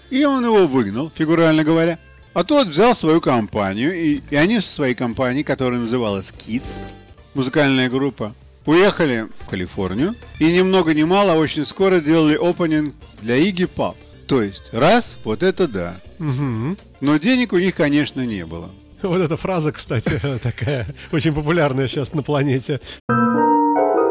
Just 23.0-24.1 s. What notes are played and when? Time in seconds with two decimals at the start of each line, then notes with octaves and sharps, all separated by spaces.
23.09 B2 A#3 B4 D#6 E6 G6
23.34 D4 A#4 A#5
23.76 G#4 A4 B4 C5 E5 F#5
23.94 E4 G4 A#4 D#6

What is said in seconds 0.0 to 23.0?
И он его выгнал, фигурально говоря. А тот взял свою компанию, и, и они со своей компанией, которая называлась Kids, музыкальная группа, уехали в Калифорнию. И ни много ни мало, очень скоро делали опенинг для Игги Pop. То есть, раз, вот это да. Но денег у них, конечно, не было. Вот эта фраза, кстати, такая очень популярная сейчас на планете.